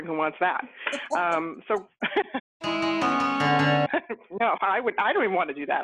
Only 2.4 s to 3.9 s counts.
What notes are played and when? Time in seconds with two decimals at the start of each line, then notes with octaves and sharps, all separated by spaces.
2.63 G#3 E4
2.82 G#3
3.01 B3 C#4
3.20 B3
3.40 D3
3.59 D3